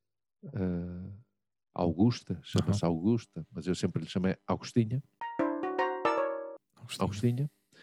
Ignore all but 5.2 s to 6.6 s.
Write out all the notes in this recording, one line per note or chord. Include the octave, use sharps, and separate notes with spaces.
A#5
D4 E4 C5
F#4
F#4 C5 A#5
E4 A#4 D5 A5 E6
C#5